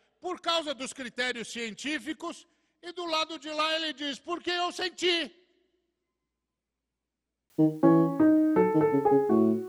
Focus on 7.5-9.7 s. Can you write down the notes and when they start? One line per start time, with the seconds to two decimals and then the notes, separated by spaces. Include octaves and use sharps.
7.58 D#3
7.83 E3 C#4
8.20 D#4
8.56 F#3 A4
8.74 D#3
8.81 A4
8.93 C#3
9.05 G#4
9.11 C#3
9.29 A2 F#4